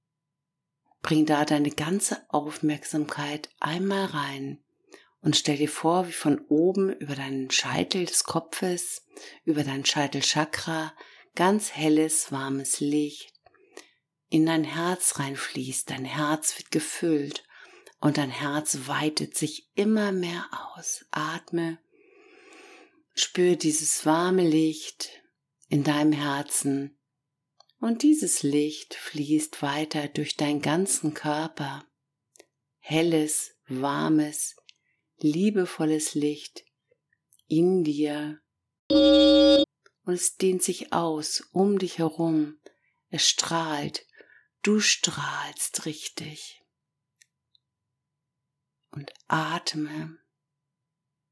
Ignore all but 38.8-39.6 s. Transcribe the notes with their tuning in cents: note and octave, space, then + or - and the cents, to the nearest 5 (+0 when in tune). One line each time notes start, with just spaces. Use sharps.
D#4 -30 C#5 +0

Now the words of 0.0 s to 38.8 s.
Bring da deine ganze Aufmerksamkeit einmal rein und stell dir vor, wie von oben über deinen Scheitel des Kopfes, über dein Scheitelchakra ganz helles, warmes Licht in dein Herz reinfließt. Dein Herz wird gefüllt und dein Herz weitet sich immer mehr aus. Atme, spür dieses warme Licht in deinem Herzen und dieses Licht fließt weiter durch deinen ganzen Körper. Helles, warmes, liebevolles Licht in dir